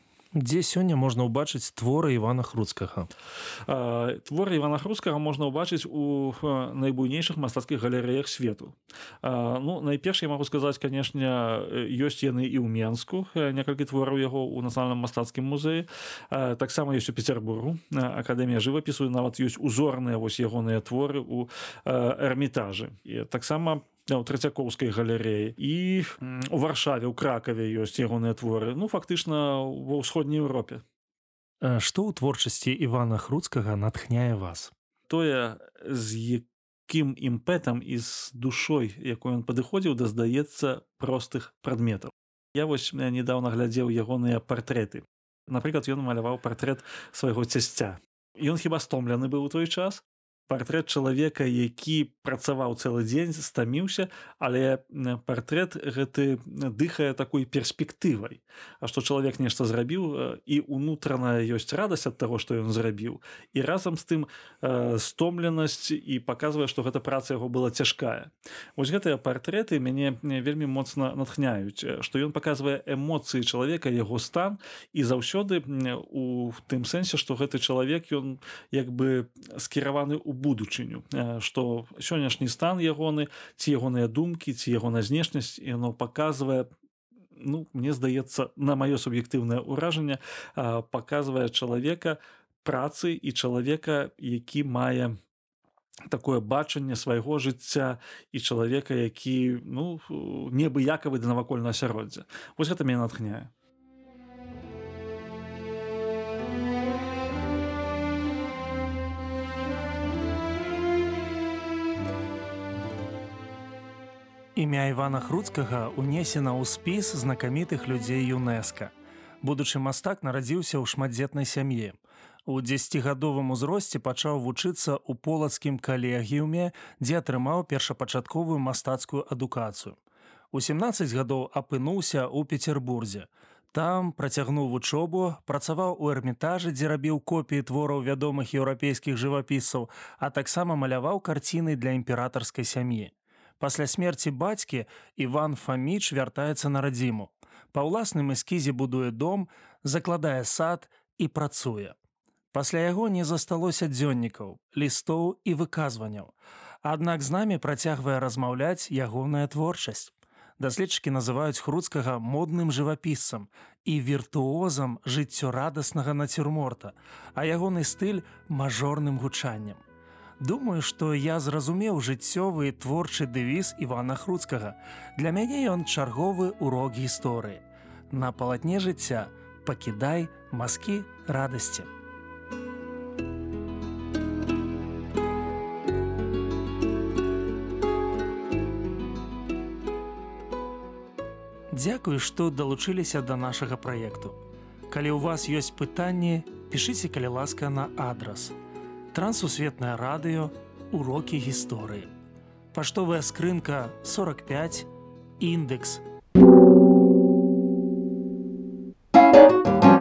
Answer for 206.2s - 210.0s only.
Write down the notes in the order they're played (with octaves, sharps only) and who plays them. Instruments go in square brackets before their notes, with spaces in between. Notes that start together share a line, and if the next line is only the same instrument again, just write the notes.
[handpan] F#3 B3 C4 G4
[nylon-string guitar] C#4 E4 F5
B3 D#4 E4 G#4 C#5 D5
F#4
D#2 G3
F3 G3 C#4 F#4